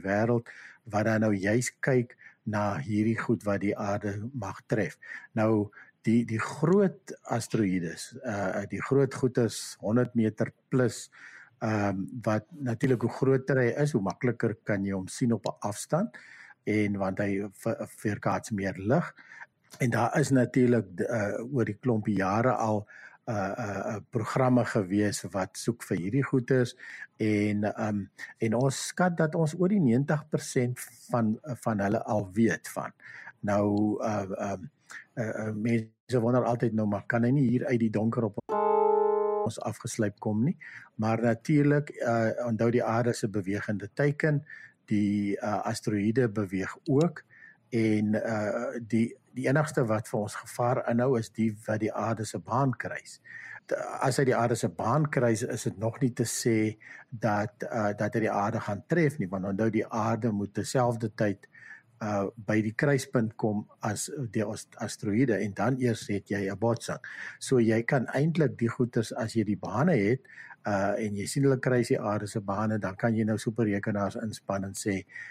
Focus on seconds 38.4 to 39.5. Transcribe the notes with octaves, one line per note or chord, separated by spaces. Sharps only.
G#3 A4